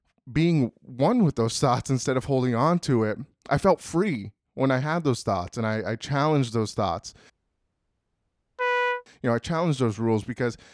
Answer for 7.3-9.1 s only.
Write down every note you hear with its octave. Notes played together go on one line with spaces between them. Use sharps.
B4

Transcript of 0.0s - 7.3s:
being one with those thoughts instead of holding on to it, I felt free when I had those thoughts and I, I challenged those thoughts.